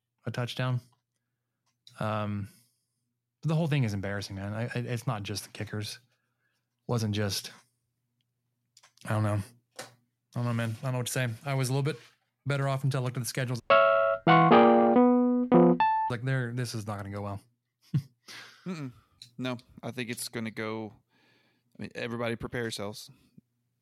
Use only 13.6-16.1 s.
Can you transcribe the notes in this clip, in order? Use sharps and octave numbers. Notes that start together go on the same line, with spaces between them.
C#5 E5 E6 F6
E3 F5 F#5 C6 C#6
A#3 F4 G#4 D5 F5 G5
B3
F3 B3
A5